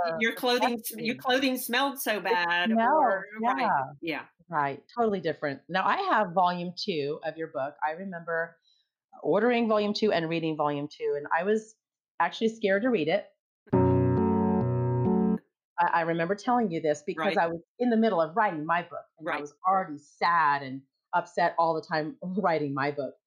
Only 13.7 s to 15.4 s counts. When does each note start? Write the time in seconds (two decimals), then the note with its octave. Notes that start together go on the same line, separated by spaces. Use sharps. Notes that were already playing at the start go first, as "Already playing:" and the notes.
13.73 F#2 B2
14.17 F#3 A3
14.61 B2
15.05 F#3 A3